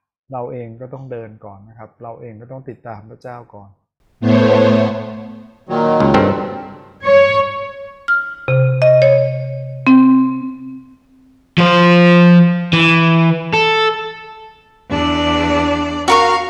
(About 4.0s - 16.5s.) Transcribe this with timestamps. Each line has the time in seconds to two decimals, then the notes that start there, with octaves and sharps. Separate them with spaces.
4.20 A2 A3 B3 C5 C#5
5.69 A#2 D#3 F#3
6.00 C#2
6.14 G2 C4 A4
7.05 C#5
8.08 F6
8.48 C3
8.82 D#5
9.02 C#5
9.87 C4
11.58 F3 C5
12.73 E3
13.53 A4
14.89 E2 D4 D5
16.08 F#4 A#4 F5 C#6